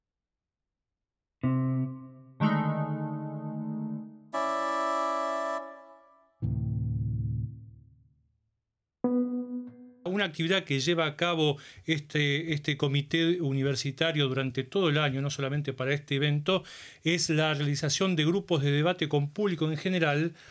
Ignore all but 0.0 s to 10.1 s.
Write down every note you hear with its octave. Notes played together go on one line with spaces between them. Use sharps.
C3
D3 D#3 G#3 A3 D#4
C#4 E4 D5 E5
D2 A2 C3 E3
B3